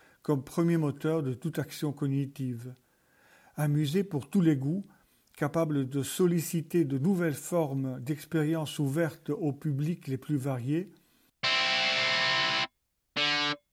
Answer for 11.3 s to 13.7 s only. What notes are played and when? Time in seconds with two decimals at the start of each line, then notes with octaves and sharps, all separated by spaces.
11.44 C4 E4
13.17 D3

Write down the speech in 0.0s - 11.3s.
comme premier moteur de toute action cognitive. Un musée pour tous les goûts, capable de solliciter de nouvelles formes d'expériences ouvertes aux publics les plus variés,